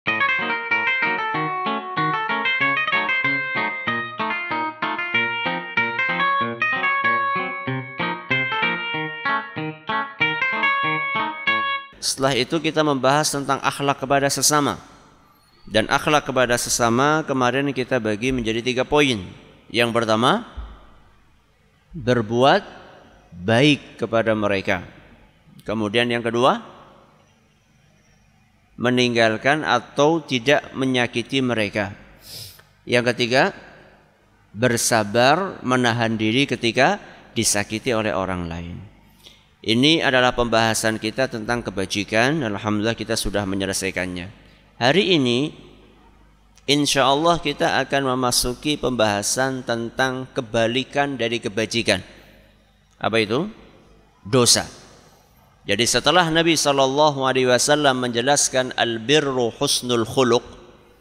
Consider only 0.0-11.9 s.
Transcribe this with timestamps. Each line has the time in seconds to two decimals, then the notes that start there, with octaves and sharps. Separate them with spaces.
0.07 A2 D#5
0.20 C#5
0.29 C5
0.39 F#3 A#3 D#4
0.50 A#4
0.71 A2 A#4
0.87 C5
1.02 F#3 A#3 D#4 A#4
1.18 A4
1.34 D#3 F#4
1.66 A3 C#4
1.97 D#3 F#4
2.13 A4
2.29 A3 C#4 A#4
2.45 C5
2.61 C#3 C#5
2.77 D#5
2.87 D#5
2.92 F#3 A3 D#4 C#5
3.09 C5
3.24 C#3 C5
3.56 F#3 A3 D#4
3.87 A#2 D#5
4.20 A3 D#4
4.30 F4
4.51 A#2 D#4
4.82 A3 D#4 F4
4.99 F4
5.14 A#2 A#4
5.46 F3 C4 D#4
5.77 A#2 A#4
5.99 C5
6.09 F3 C4 D#4
6.20 C#5
6.41 A#2
6.62 D#5
6.73 F#3 C4
6.83 C#5
7.04 A#2 C#5
7.36 F#3 C4
7.67 C3
8.00 F3 A#3 D#4
8.31 C3 C5
8.52 A4
8.62 F3 A#3 D#4 A#4
8.94 D#3
9.25 A3 C#4
9.58 D#3
9.89 A3 C#4
10.21 D#3 A#4
10.42 C5
10.53 A3 D#4
10.63 C#5
10.84 D#3
11.16 A3 D#4
11.47 A2 C#5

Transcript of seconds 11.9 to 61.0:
setelah itu kita membahas tentang akhlak kepada sesama. Dan akhlak kepada sesama kemarin kita bagi menjadi tiga poin. Yang pertama, berbuat baik kepada mereka. Kemudian yang kedua, meninggalkan atau tidak menyakiti mereka. Yang ketiga, bersabar menahan diri ketika disakiti oleh orang lain. Ini adalah pembahasan kita tentang kebajikan. Alhamdulillah kita sudah menyelesaikannya. Hari ini insya Allah kita akan memasuki pembahasan tentang kebalikan dari kebajikan. Apa itu? Dosa. Jadi setelah Nabi Shallallahu Alaihi Wasallam menjelaskan al-birru husnul khuluq,